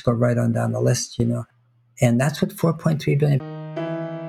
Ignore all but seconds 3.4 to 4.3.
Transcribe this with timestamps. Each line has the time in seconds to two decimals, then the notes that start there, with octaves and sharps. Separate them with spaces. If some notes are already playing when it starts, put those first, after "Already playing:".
Already playing: D#3 D#4
3.76 E3 E4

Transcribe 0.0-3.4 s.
go right on down the list, you know. And that's what 4.3 billion